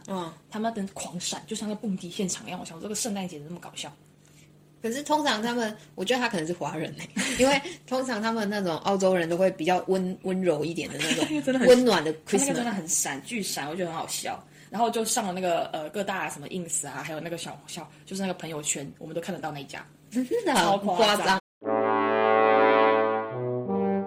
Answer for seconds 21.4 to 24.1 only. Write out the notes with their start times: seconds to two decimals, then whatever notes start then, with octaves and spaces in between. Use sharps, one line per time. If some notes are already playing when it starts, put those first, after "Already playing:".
21.64 A2 C#4 D4 G4
23.31 B2
23.66 G2 G3 A#4